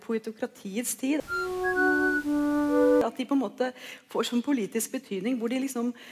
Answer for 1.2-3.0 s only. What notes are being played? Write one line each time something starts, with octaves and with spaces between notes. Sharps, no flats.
F#4 F6
G#6
D4 F#6
D4
B4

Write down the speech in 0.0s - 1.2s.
poetokratiets tid.